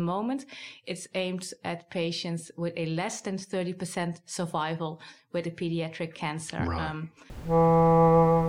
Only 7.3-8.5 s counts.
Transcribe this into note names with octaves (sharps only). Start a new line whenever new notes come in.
E3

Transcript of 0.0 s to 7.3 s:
moment, it's aimed at patients with a less than 30% survival with a pediatric cancer. Right. Um,